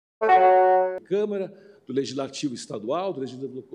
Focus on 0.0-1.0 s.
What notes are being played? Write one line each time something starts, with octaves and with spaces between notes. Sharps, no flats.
A3
F#4
F#3